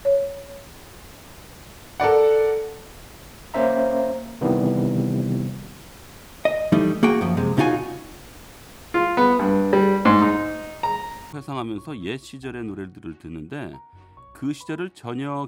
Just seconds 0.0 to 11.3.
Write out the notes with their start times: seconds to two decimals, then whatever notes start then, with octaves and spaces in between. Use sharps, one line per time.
0.05 C#5
2.00 A4 A#4 D5 F#5
3.54 A#3 C#4 C5 E5 A#5
4.41 C3 D#3 E3 G3 B3
6.45 D#5
6.72 E3 G3 A3 D#4
7.03 A#3 F#4 G#4 G5
7.21 F#2 F3
7.37 C3 G#3
7.57 B1 C#3 D#4 F4 F#4 G#5
8.94 F4
9.17 B3
9.39 G2
9.73 G3
10.05 G#2
10.22 D#4
10.83 A#5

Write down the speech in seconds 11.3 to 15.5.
회상하면서 옛 시절의 노래들을 듣는데 그 시절을 전혀